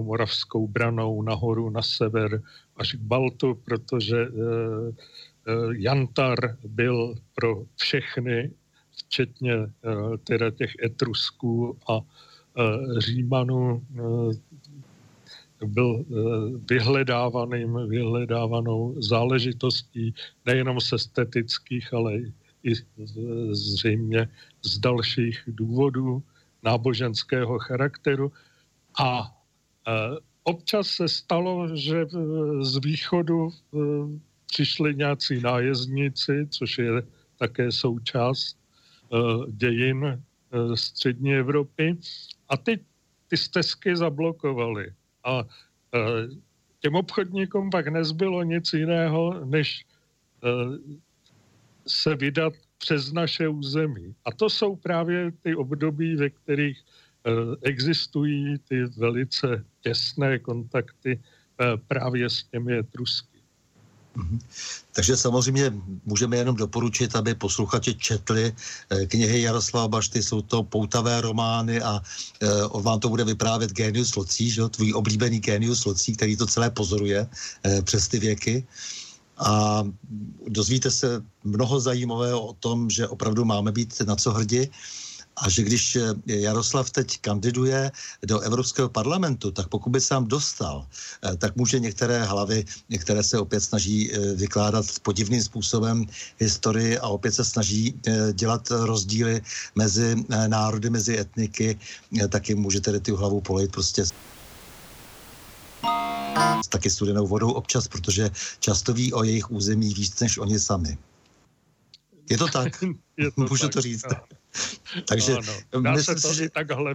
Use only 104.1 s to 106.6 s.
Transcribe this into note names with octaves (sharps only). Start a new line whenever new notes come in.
G#3 F5 A#5 D#6
A2 D#3 F4 B5 G6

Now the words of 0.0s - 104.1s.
Moravskou branou nahoru na sever až k Baltu, protože eh, eh, Jantar byl pro všechny, včetně teda těch Etrusků a Římanů, byl vyhledávaným, vyhledávanou záležitostí nejenom z estetických, ale i zřejmě z dalších důvodů náboženského charakteru a e, občas se stalo, že z východu e, přišli nějací nájezdníci, což je také součást e, dějin střední Evropy a ty, ty stezky zablokovali. A těm obchodníkům pak nezbylo nic jiného, než se vydat přes naše území. A to jsou právě ty období, ve kterých eh, existují ty velice těsné kontakty eh, právě s těmi Etrusky. Mm-hmm. Takže samozřejmě můžeme jenom doporučit, aby posluchači četli eh, knihy Jaroslava Bašty, jsou to poutavé romány a on vám to bude vyprávět Genius Locí, že? tvůj oblíbený Genius Locí, který to celé pozoruje přes ty věky. Eh, a dozvíte se mnoho zajímavého o tom, že opravdu máme být na co hrdí a že když Jaroslav teď kandiduje do Evropského parlamentu, tak pokud by tam dostal, eh, tak může některé hlavy, některé se opět snaží eh, vykládat podivným způsobem historii a opět se snaží eh, dělat rozdíly mezi národy, mezi etniky, taky můžete tu hlavu polejt prostě